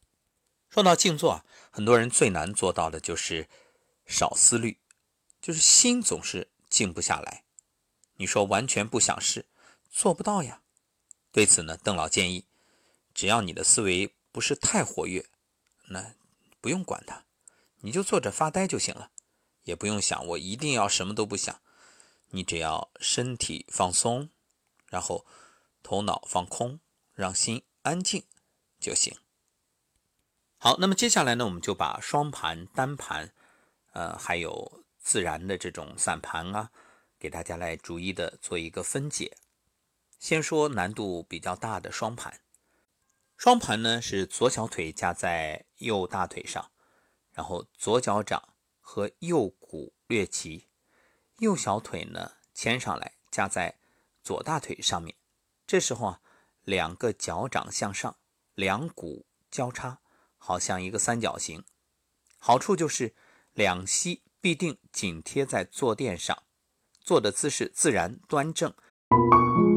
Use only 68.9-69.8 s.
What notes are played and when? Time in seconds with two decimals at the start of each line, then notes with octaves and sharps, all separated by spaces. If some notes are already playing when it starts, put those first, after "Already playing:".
69.11 B2 A#3 F4 B5
69.32 C#6
69.56 F3 G#3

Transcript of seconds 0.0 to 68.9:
说到静坐啊，很多人最难做到的就是少思虑，就是心总是静不下来。你说完全不想事，做不到呀。对此呢，邓老建议，只要你的思维不是太活跃，那不用管它，你就坐着发呆就行了。也不用想，我一定要什么都不想。你只要身体放松，然后头脑放空，让心安静就行。好，那么接下来呢，我们就把双盘、单盘，呃，还有自然的这种散盘啊，给大家来逐一的做一个分解。先说难度比较大的双盘。双盘呢是左小腿夹在右大腿上，然后左脚掌。和右骨略齐，右小腿呢牵上来夹在左大腿上面。这时候啊，两个脚掌向上，两骨交叉，好像一个三角形。好处就是两膝必定紧贴在坐垫上，坐的姿势自然端正，